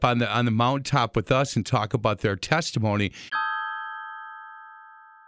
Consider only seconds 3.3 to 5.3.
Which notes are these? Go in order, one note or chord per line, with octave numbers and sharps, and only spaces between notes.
A5 D#6 E6 G6 G#6 G7